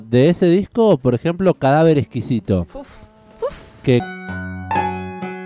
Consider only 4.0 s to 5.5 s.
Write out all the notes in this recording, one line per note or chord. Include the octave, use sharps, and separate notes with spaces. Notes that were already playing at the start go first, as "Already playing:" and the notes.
Already playing: F#3 F#5
F#2
A5
F#3 G#5
F#3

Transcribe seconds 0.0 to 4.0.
de ese disco, por ejemplo, Cadáver Exquisito, Uf. que